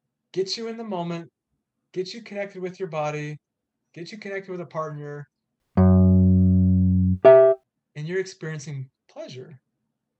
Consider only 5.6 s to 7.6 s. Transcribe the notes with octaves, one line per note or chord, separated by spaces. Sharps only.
F#2
G4 E5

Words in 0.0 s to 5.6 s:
gets you in the moment, gets you connected with your body, gets you connected with a partner,